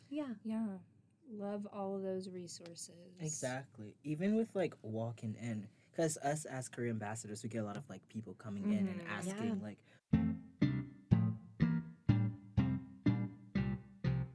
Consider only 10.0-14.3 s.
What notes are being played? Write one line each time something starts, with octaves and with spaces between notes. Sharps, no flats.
F2 E3 A3 C4
D2 C3 G3 D4
A2 F3 A3
G2 E3 A#3
A2 G3 D4
F2 C3 G3 C4
A#2 G3 D4
C2 A#2 G3
C2 C3 F3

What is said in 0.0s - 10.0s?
Yeah. Yeah. Love all of those resources. Exactly. Even with like walking in, because us as career ambassadors, we get a lot of like people coming in and Mhm. asking Yeah. like,